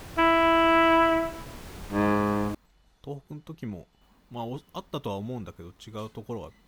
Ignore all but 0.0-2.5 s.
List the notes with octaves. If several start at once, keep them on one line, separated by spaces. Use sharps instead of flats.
E4
G#2